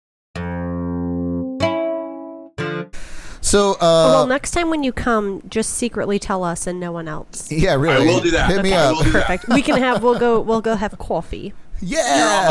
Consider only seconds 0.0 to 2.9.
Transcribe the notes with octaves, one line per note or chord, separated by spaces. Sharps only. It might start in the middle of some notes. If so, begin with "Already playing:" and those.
F2
C#4 E4
D3 F3